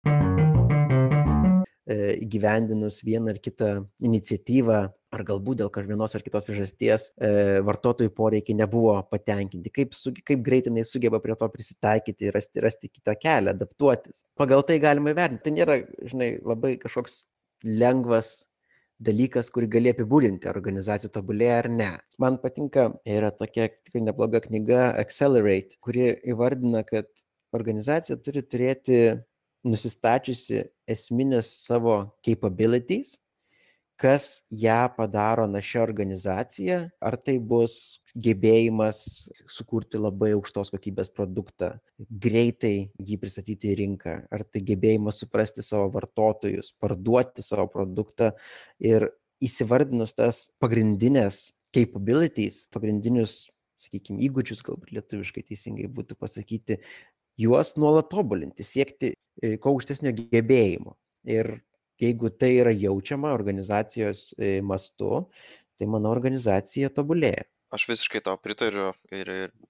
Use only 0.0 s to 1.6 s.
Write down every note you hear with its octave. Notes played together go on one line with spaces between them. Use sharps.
D3
F#2
D#3
A#1
D3
C3
D3
D2
F#3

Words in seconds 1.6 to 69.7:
įgyvendinus vieną ar kitą iniciatyvą, ar galbūt dėl kažkokienos ar kitos priežasties e, vartotojų poreikiai nebuvo patenkinti, kaip, su, kaip greitai jinai sugeba prie to prisitaikyti, rasti, rasti kitą kelią, adaptuotis. Pagal tai galima įvertinti. Tai nėra, žinai, labai kažkoks lengvas dalykas, kurį gali apibūdinti, ar organizacija tobulėja ar ne. Man patinka, yra tokia tikrai nebloga knyga Accelerate, kuri įvardina, kad organizacija turi turėti nusistačiusi esminės savo capabilities kas ją padaro našia organizacija, ar tai bus gebėjimas sukurti labai aukštos kokybės produktą, greitai jį pristatyti į rinką, ar tai gebėjimas suprasti savo vartotojus, parduoti savo produktą ir įsivardinus tas pagrindinės capabilities, pagrindinius, sakykime, įgūdžius, galbūt lietuviškai teisingai būtų pasakyti, juos nuolat tobulinti, siekti e, kuo aukštesnio gebėjimo. Ir jeigu tai yra jaučiama organizacijos e, mastu, tai mano organizacija tobulėja. Aš visiškai to pritariu ir, ir